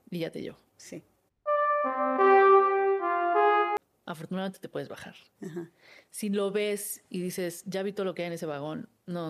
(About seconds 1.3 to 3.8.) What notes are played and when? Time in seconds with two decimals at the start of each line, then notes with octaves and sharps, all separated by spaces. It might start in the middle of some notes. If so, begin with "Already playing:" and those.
1.47 D5
1.84 C4
2.18 G4
2.50 G4
3.01 F4
3.34 G#4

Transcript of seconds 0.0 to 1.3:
Y ya te llevo. Sí.